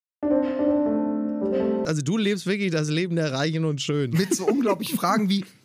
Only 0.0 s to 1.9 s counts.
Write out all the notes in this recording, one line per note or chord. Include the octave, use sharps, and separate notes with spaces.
D4
C4
D4
C4
A3
G3
C4
A3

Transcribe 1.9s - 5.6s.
Also du lebst wirklich das Leben der Reichen und Schönen. mit so unglaublichen Fragen wie,